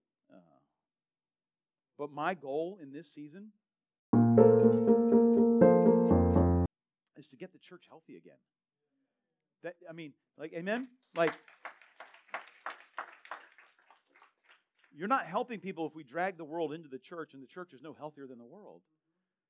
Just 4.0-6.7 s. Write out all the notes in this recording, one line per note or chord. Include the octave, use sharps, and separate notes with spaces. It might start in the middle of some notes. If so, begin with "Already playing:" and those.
A#2
A#3 A4 C5
A#3
A#3
A#3
A#3
F3 A4 C5
A#3
F2
F2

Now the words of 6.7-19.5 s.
is to get the church healthy again. That I mean, like, amen. Like You're not helping people if we drag the world into the church and the church is no healthier than the world.